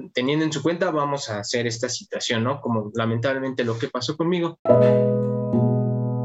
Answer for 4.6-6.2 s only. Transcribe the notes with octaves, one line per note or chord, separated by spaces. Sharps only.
E5
B2 G#3 B4 D#5
B2 G#3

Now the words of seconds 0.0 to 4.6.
teniendo en su cuenta, vamos a hacer esta situación, ¿no? Como lamentablemente lo que pasó conmigo.